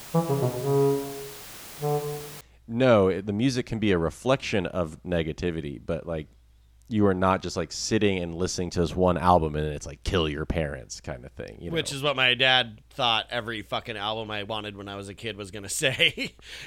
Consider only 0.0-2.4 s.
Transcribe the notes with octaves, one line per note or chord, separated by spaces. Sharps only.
E3
C#3
B2
C#3
D3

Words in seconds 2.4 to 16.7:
no the music can be a reflection of negativity but like you are not just like sitting and listening to this one album and it's like kill your parents kind of thing you Which is what my dad thought every fucking album I wanted when I was a kid was gonna say.